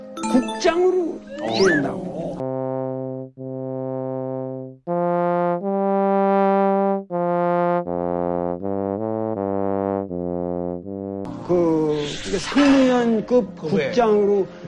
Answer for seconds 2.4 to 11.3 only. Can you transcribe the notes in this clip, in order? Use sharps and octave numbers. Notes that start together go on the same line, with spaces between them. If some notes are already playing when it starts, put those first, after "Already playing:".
Already playing: C3
C3
F3
G3
F3
F2
G2
A2
G2
F2
G2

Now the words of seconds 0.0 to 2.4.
국장으로 지낸다고.